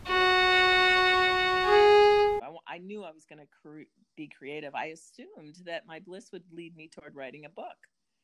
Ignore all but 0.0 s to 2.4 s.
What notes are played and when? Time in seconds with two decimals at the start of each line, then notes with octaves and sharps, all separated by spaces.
0.08 F#4
1.65 G#4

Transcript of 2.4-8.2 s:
I, I knew I was going to cre- be creative. I assumed that my bliss would lead me toward writing a book,